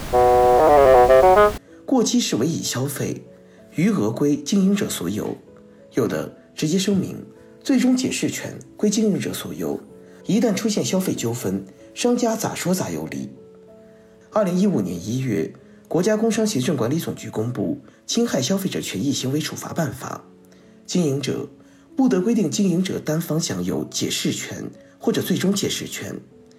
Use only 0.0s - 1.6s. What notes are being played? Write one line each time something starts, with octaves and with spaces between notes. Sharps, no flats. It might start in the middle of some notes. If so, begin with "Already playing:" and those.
B2
D#3
D3
C#3
C3
B2
C3
F#3
G#3